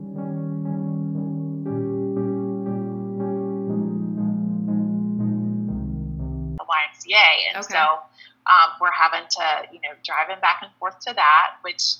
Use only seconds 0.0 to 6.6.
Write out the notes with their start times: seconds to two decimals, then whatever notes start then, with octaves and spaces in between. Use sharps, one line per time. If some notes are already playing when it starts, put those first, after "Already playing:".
Already playing: D#3 G3 C#4
0.15 D#3 G3 C#4
0.65 D#3 G3 C#4
1.15 D#3 G3 C#4
1.65 A#2 G3 C#4 G4
2.16 A#2 G3 C#4 G4
2.66 A#2 G3 C#4 G4
3.16 A#2 G3 C#4 G4
3.66 A#2 F3 G#3 D#4
4.17 A#2 F3 G#3 D#4
4.68 A#2 F3 G#3 D#4
5.18 A#2 F3 G#3 D#4
5.68 C2 C3 D#3
6.18 C2 C3 D#3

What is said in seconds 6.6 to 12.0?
the YMCA. And Okay. so um, we're having to, you know, drive him back and forth to that, which